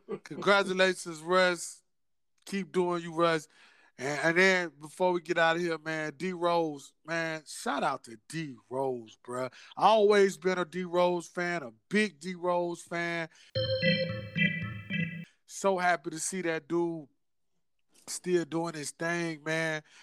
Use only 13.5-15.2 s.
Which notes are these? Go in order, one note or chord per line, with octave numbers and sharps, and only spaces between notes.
A2 C5
E3 G3
A2
E3 G3
A2
E3 G3